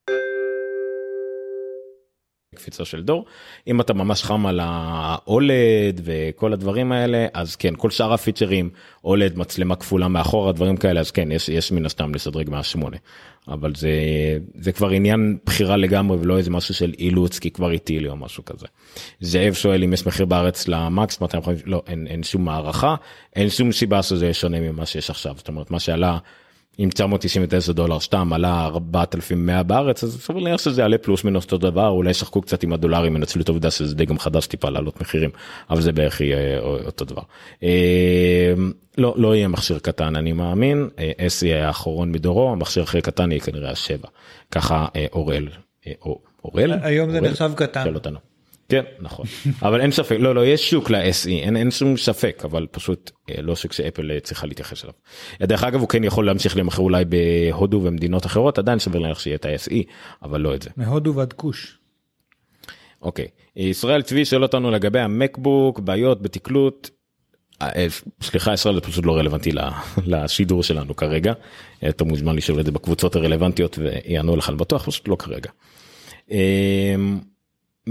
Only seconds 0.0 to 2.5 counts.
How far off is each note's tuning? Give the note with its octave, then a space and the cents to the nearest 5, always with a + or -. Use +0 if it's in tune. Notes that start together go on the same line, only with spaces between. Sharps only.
G4 +0 C5 +0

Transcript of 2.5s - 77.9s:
קפיצה של דור. אם אתה ממש חם על האולד וכל הדברים האלה אז כן כל שאר הפיצ'רים אולד מצלמה כפולה מאחורה דברים כאלה אז כן יש יש מן הסתם לשדרג מהשמונה אבל זה זה כבר עניין בחירה לגמרי ולא איזה משהו של אילוץ כי כבר איטי לי או משהו כזה. זאב שואל אם יש מחיר בארץ למקס 250 לא אין, אין שום הערכה אין שום סיבה שזה שונה ממה שיש עכשיו זאת אומרת מה שעלה עם 999 דולר סתם עלה 4100 בארץ אז סביר להניח שזה יעלה פלוס מינוס אותו דבר אולי ישחקו קצת עם הדולרים ינצלו את העובדה שזה די גם חדש טיפה לעלות מחירים אבל זה בערך יהיה אותו דבר. אה, לא לא יהיה מכשיר קטן אני מאמין אה, SE היה האחרון מדורו המכשיר הכי קטן יהיה כנראה השבע ככה אה, אוראל אה, או- אוראל היום זה? נחשב קטן. כן נכון אבל אין ספק לא לא יש שוק ל-SE אין אין שום ספק אבל פשוט אה, לא שוק שאפל אה, צריכה להתייחס אליו. אה, דרך אגב הוא כן יכול להמשיך למכר אולי בהודו ומדינות אחרות עדיין שווה להניח שיהיה את ה-SE אבל לא את זה. מהודו ועד כוש. אוקיי ישראל צבי שואל אותנו לגבי המקבוק בעיות בתקלוט. אה, אה, סליחה ישראל זה פשוט לא רלוונטי לשידור שלנו כרגע. אה, אתה מוזמן לשאול את זה בקבוצות הרלוונטיות ויענו לך אני בטוח פשוט לא כרגע. אה,